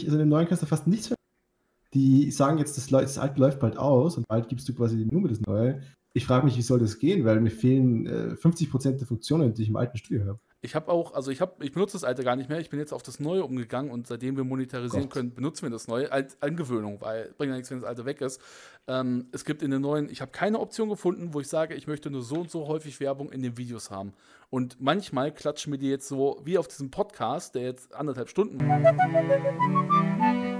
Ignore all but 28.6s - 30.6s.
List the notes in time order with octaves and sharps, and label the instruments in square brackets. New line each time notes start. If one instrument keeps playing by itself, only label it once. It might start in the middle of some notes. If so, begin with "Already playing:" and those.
Already playing: [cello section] B2 D3
[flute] F#5
E5
[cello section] C#3 E3 [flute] F#5
[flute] E5
C#5
C#5
[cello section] D3 F#3 [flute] B5
[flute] C#6
[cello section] E3 G3 [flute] D6
[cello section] G3 B3 [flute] A5